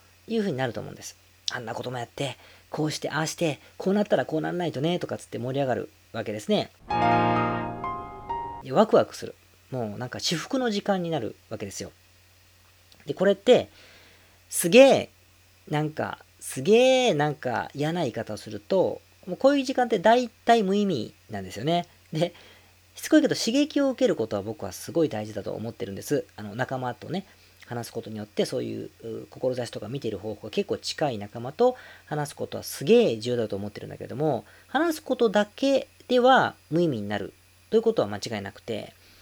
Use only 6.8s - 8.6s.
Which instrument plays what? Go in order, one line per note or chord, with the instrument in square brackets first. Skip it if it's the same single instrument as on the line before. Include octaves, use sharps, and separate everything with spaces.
[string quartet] A#2 F3 A#3 D#4 [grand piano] G#5
[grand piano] F5
G#5
D#6
C6
A#5